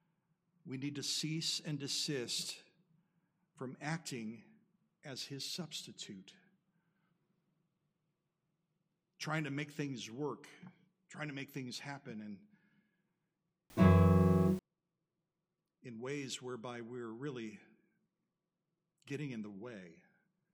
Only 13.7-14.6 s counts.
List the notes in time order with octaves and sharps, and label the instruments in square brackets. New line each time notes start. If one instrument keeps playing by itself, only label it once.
[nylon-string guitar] F#2 E3 F#3 E4 F#4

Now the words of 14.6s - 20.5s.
in ways whereby we're really getting in the way.